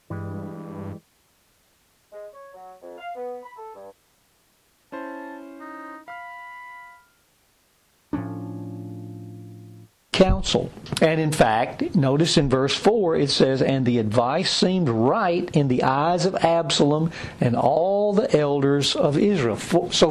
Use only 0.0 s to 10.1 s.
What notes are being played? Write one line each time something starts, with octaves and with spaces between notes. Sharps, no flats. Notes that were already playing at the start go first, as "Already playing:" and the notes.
G2 E3 G3 G#3
G#3
C#5
F#3
F2
F5
B3
B5
A4
G2
C#4 E4 C5 A5
D#4
F5 B5 F6
A2 F3 C#4 D4